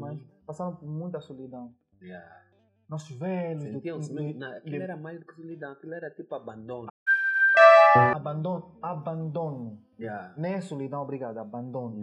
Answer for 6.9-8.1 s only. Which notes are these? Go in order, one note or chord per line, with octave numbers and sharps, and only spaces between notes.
G6
G6
D5 E5
G#5
B2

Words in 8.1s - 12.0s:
abandono, abandono, Yeah. não é solidão, obrigado, abandono.